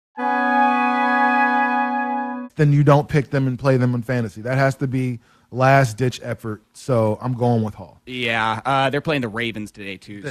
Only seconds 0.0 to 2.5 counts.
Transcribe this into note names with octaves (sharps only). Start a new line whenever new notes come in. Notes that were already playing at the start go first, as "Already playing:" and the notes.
B3 C#4 G#5